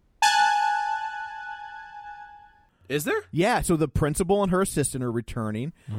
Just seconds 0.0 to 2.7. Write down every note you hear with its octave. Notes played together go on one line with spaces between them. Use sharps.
G#5 A5 F#6 G#6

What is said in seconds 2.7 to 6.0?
Is there? Yeah. So the principal and her assistant are returning.